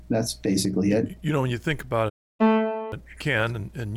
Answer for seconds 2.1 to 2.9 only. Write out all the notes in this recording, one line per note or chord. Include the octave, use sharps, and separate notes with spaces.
A3